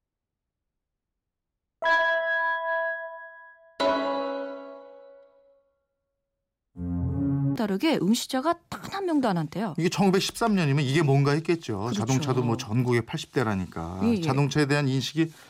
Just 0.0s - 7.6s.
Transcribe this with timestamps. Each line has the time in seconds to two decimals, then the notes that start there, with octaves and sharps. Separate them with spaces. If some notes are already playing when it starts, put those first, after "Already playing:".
1.82 E5 B5 G#6
3.80 C#4 B4 E5
6.77 F2
7.08 C#3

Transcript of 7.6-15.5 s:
다르게 응시자가 단한 명도 안 한대요. 이게 1913년이면 이게 뭔가 했겠죠. 그렇죠. 자동차도 뭐 전국에 80대라니까 예, 예. 자동차에 대한 인식이